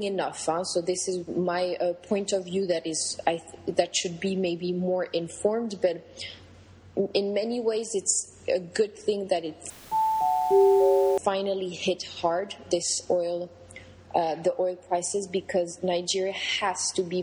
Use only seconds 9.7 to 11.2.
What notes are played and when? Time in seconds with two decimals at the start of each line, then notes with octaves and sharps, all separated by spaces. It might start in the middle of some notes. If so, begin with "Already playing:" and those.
9.92 A5
10.21 F#5
10.51 G4
10.80 C#5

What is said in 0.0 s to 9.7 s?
enough. Huh? So this is my uh, point of view that is I th- that should be maybe more informed, but in many ways, it's a good thing that it